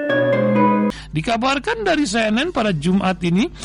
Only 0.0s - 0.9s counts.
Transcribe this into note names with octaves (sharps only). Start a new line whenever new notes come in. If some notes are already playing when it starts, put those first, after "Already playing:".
Already playing: D4
B2 C#5
G#3 C5
D#4 B4